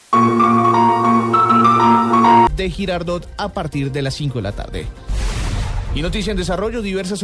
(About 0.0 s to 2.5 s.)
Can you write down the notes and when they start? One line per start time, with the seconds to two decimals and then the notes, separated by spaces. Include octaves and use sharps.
0.13 A#2 C#6
0.28 A#2
0.39 D6
0.43 A#2 C#6
0.58 A#2
0.64 C#6
0.73 A#2 A#5
0.89 A#2
1.03 A#2 C#6
1.19 A#2
1.33 A#2 E6
1.49 A#2 E6
1.64 A#2 D6
1.79 A#2 A#5
1.94 A#2
2.10 A#2 C#6
2.24 A#2 A#5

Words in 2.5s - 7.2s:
de Girardot a partir de las 5 de la tarde. Y noticia en desarrollo, diversas